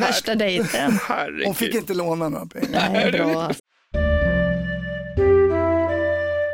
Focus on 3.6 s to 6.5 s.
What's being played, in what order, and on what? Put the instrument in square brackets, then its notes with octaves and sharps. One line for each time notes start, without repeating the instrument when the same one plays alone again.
[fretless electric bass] E1 D2 [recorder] D5
[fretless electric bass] C2 F3
[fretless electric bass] F2 [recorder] G4
[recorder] E4
D5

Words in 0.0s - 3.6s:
Värsta dejten. Herregud. Hon fick inte låna några pengar. Nej, bra.